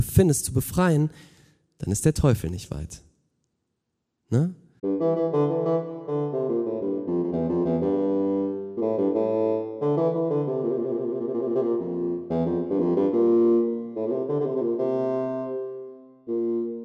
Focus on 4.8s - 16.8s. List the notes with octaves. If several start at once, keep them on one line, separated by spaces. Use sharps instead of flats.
G2
E3
E3
D3
E3
E3
D3
C3
A#2
A2
G2
F2
F2
E2
F2
E2
G2
A#2
A2
G2
A2
D3
E3
E3
D3
C3
A#2
C3
A#2
C3
A#2
C3
A#2
C3
A#2
C3
A#2
C3
A#2
C3
A#2
F2
E2
F2
G2
F2
G2
A#2
A2
A#2
C3
D3
D3
C3
C3
A#2
C3
A#2